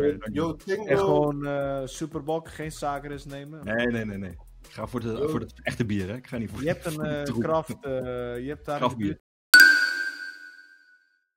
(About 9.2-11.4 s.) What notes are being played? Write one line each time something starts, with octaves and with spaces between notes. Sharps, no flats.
F#6
G6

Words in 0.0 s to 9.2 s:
Yo tengo... En gewoon eh superbok, geen suikers nemen. Nee, nee, nee, nee. Ik ga voor, de, voor het echte bier, hè. Ik ga niet voor Je hebt een eh, kraft, je hebt daar in de Kraftbier.